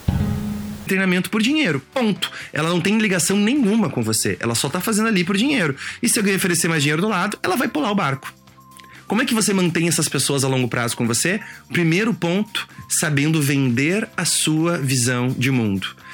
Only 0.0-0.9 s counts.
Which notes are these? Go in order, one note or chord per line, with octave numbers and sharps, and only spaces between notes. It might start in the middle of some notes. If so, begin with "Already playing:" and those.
F2
D3
G#3